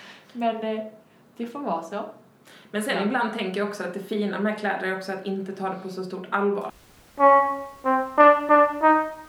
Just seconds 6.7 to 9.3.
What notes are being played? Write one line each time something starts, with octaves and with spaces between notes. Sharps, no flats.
C#4
C4
D4
D4
D#4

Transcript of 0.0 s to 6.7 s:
Men eh, det får vara så. Men sen Ja. ibland tänker jag också att det fina med kläder är också att inte ta det på så stort allvar.